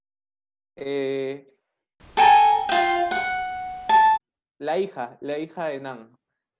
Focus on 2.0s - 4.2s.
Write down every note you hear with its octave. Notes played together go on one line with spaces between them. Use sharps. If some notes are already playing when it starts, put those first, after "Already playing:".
A4 G5 G#5 A#5
F4 G5
F#5
A5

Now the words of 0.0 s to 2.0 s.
eh,